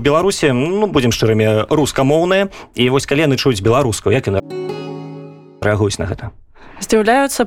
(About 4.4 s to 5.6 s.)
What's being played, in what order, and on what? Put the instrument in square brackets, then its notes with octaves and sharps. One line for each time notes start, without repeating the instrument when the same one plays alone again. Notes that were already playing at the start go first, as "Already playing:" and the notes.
Already playing: [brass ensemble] G#2 D#3 F#3 C#4
[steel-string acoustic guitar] F#4
G#4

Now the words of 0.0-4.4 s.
беларусі ну будзем шчырымі рускамоўныя. І вось калі яны чуюць беларускую як яны